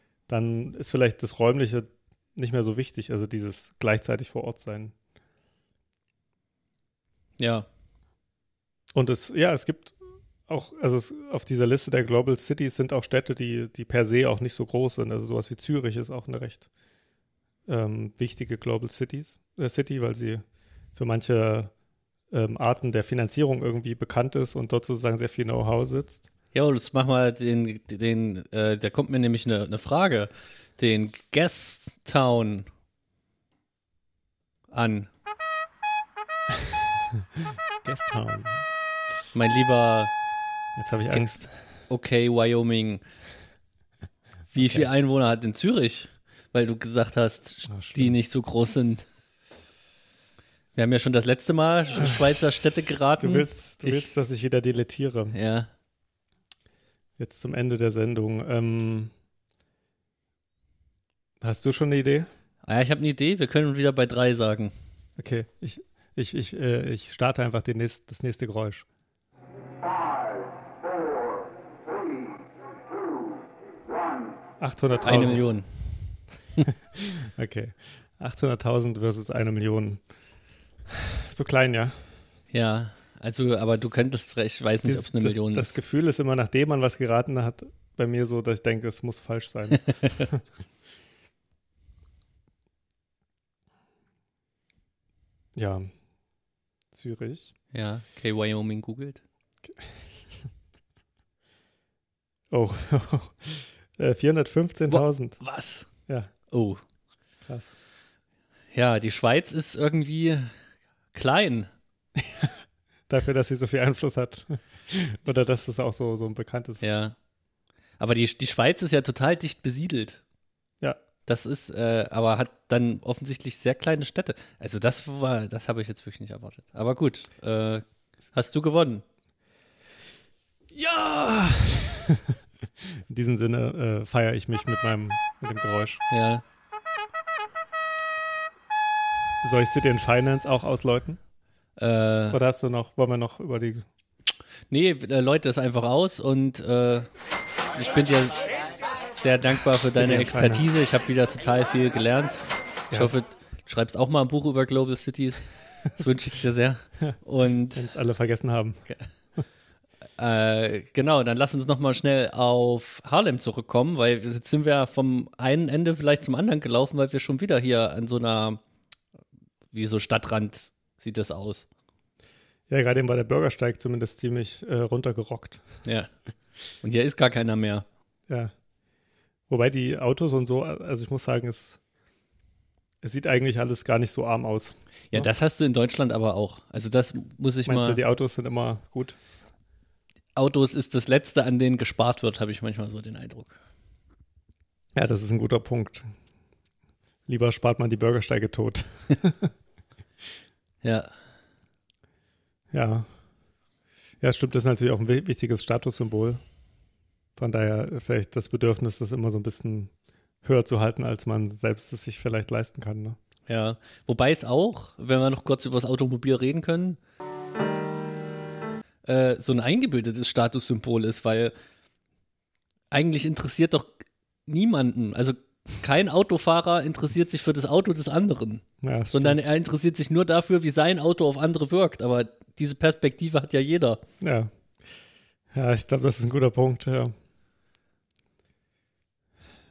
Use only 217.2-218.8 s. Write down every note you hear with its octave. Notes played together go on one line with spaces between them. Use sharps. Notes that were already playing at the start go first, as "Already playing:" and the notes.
Already playing: D3 F#3
A3
D#3 G3
A3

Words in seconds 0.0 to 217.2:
dann ist vielleicht das Räumliche nicht mehr so wichtig, also dieses gleichzeitig vor Ort sein. Ja. Und es, ja, es gibt auch, also es, auf dieser Liste der Global Cities sind auch Städte, die, die per se auch nicht so groß sind. Also sowas wie Zürich ist auch eine recht ähm, wichtige Global Cities, äh, City, weil sie für manche ähm, Arten der Finanzierung irgendwie bekannt ist und dort sozusagen sehr viel Know-how sitzt. Ja, jetzt mach mal den, den, äh, da kommt mir nämlich eine, eine Frage, den Guest Town an. Guest Town. Mein lieber. Jetzt habe ich Angst. Okay, Wyoming. Wie okay. viele Einwohner hat denn Zürich? weil du gesagt hast, Ach, die nicht so groß sind. Wir haben ja schon das letzte Mal Schweizer Städte geraten. Du willst, du ich, willst dass ich wieder deletiere. Ja. Jetzt zum Ende der Sendung. Ähm, hast du schon eine Idee? Ah ja, ich habe eine Idee. Wir können wieder bei drei sagen. Okay, ich, ich, ich, äh, ich starte einfach nächst, das nächste Geräusch. 800.000. Eine Million. okay. 800.000 versus eine Million. So klein, ja. Ja, also, aber du könntest recht, ich weiß nicht, ob es eine das, Million das ist. Das Gefühl ist immer, nachdem man was geraten hat, bei mir so, dass ich denke, es muss falsch sein. ja. Zürich. Ja, okay, Wyoming googelt. Oh, 415.000. Äh, was? Ja. Oh. Krass. Ja, die Schweiz ist irgendwie klein. Dafür, dass sie so viel Einfluss hat. Oder dass es auch so, so ein bekanntes. Ja. Aber die, die Schweiz ist ja total dicht besiedelt. Ja. Das ist, äh, aber hat dann offensichtlich sehr kleine Städte. Also das war, das habe ich jetzt wirklich nicht erwartet. Aber gut, äh, hast du gewonnen? Ja! In diesem Sinne äh, feiere ich mich mit meinem mit dem Geräusch. Ja. Soll ich City in Finance auch ausläuten? Äh, Oder hast du noch, wollen wir noch über die. nee, äh, Leute es einfach aus und äh, ich bin dir sehr dankbar für deine and Expertise. Ich habe wieder total viel gelernt. Ich Ja, hoffe, du schreibst auch mal ein Buch über Global Cities. Das wünsche ich dir sehr. Und Wenn es alle vergessen haben. Äh, genau, dann lass uns nochmal schnell auf Harlem zurückkommen, weil jetzt sind wir vom einen Ende vielleicht zum anderen gelaufen, weil wir schon wieder hier an so einer, wie so Stadtrand sieht das aus. Ja, gerade eben war der Bürgersteig zumindest ziemlich äh, runtergerockt. Ja. Und hier ist gar keiner mehr. Ja. Wobei die Autos und so, also ich muss sagen, es, es sieht eigentlich alles gar nicht so arm aus. Ja, Ja. das hast du in Deutschland aber auch. Also das muss ich Meinst mal. du, die Autos sind immer gut? Autos ist das Letzte, an denen gespart wird, habe ich manchmal so den Eindruck. Ja, das ist ein guter Punkt. Lieber spart man die Bürgersteige tot. Ja, Ja. Ja, stimmt, das ist natürlich auch ein wi- wichtiges Statussymbol. Von daher vielleicht das Bedürfnis, das immer so ein bisschen höher zu halten, als man selbst es sich vielleicht leisten kann. Ne? ja. Wobei es auch, wenn wir noch kurz über das Automobil reden können,